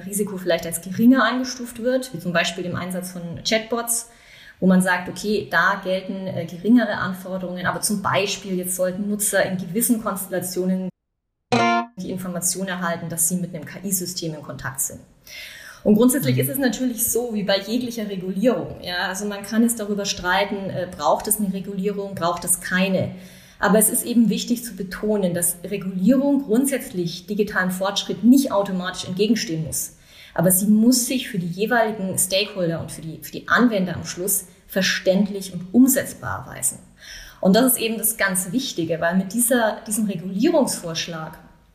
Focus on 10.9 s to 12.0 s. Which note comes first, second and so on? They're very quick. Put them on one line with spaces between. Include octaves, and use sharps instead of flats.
B3 A#3 F4